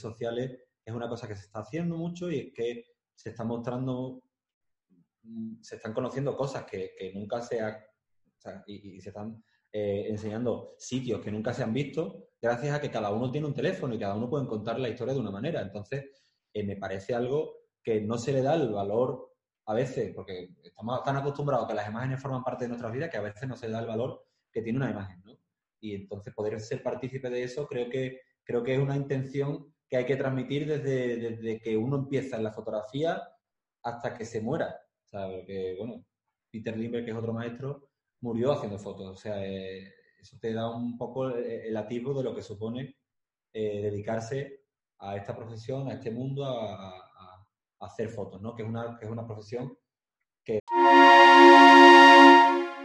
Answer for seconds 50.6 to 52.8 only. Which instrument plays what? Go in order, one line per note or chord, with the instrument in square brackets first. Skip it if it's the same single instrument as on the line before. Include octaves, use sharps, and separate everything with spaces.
[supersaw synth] C#4 F4 [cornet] A#5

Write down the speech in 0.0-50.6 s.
sociales es una cosa que se está haciendo mucho y es que se está mostrando, se están conociendo cosas que, nunca se ha, y, se están eh, enseñando sitios que nunca se han visto gracias a que cada uno tiene un teléfono y cada uno puede contar la historia de una manera. Entonces, eh, me parece algo que no se le da el valor a veces, porque estamos tan acostumbrados a que las imágenes forman parte de nuestras vidas que a veces no se le da el valor que tiene una imagen, ¿no? Y entonces poder ser partícipe de eso creo que, creo que es una intención que hay que transmitir desde, desde que uno empieza en la fotografía hasta que se muera. Sea, porque, bueno, Peter Lindbergh, que es otro maestro, murió haciendo fotos. O sea, eh, eso te da un poco el, atisbo de lo que supone eh, dedicarse a esta profesión, a este mundo, a, hacer fotos, ¿no? Que es una, que es una profesión que